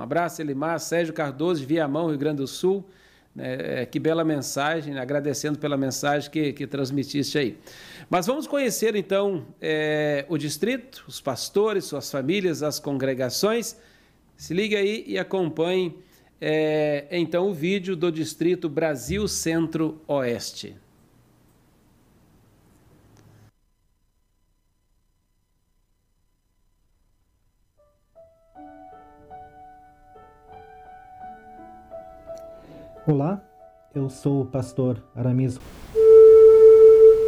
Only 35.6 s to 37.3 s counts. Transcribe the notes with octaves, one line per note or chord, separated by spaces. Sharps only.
A4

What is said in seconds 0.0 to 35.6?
abraço Elimar, Sérgio Cardoso de Viamão, Rio Grande do Sul, né? É, que bela mensagem, agradecendo pela mensagem que, que transmitiste aí. Mas vamos conhecer então é, o distrito, os pastores, suas famílias, as congregações, se liga aí e acompanhe é, então o vídeo do Distrito Brasil Centro-Oeste. Olá, eu sou o pastor Aramis